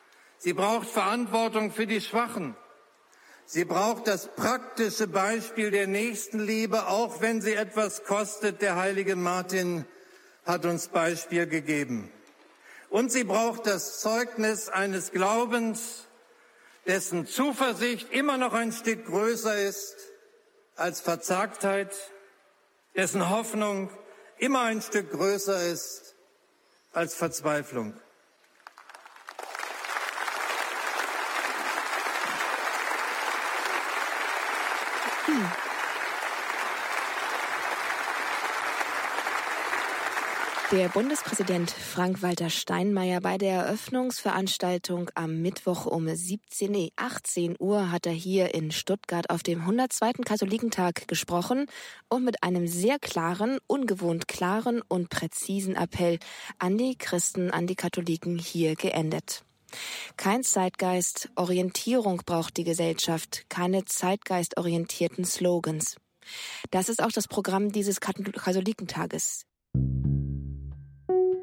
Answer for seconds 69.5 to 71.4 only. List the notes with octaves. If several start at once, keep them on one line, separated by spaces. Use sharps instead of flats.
C2
C#2
F#4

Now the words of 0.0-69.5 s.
Sie braucht Verantwortung für die Schwachen. Sie braucht das praktische Beispiel der Nächstenliebe, auch wenn sie etwas kostet. Der heilige Martin hat uns Beispiel gegeben. Und sie braucht das Zeugnis eines Glaubens, dessen Zuversicht immer noch ein Stück größer ist als Verzagtheit, dessen Hoffnung immer ein Stück größer ist als Verzweiflung. Der Bundespräsident Frank-Walter Steinmeier bei der Eröffnungsveranstaltung am Mittwoch um 17, 18 Uhr hat er hier in Stuttgart auf dem 102. Katholikentag gesprochen und mit einem sehr klaren, ungewohnt klaren und präzisen Appell an die Christen, an die Katholiken hier geendet. Kein Zeitgeist, Orientierung braucht die Gesellschaft, keine zeitgeistorientierten Slogans. Das ist auch das Programm dieses Katholikentages.